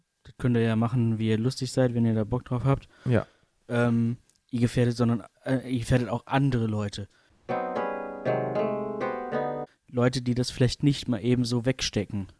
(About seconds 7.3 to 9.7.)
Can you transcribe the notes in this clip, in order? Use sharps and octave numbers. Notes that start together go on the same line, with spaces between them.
F#3 B3 C4 D#4
G3 C#4 G#4 B4
C3 D#3 F#3 G#3
G#3 A3
B3 F#4 G4 C5
D3 B3 D#4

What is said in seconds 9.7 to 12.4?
Leute, die das vielleicht nicht mal eben so wegstecken.